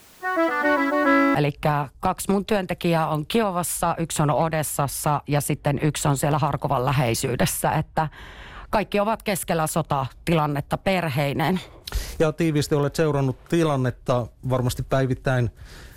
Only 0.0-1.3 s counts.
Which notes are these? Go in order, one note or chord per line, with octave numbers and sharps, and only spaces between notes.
F#4
E4
B3 D4
D4 F#4
C#4 E4
D4 F#4
C#4 E4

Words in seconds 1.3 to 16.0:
eli kaksi mun työntekijää on Kiovassa, yksi on Odessassa ja sitten yksi on siellä Harkovan läheisyydessä, että kaikki ovat keskellä sotatilannetta perheineen. Ja tiiviisti olet seurannut tilannetta varmasti päivittäin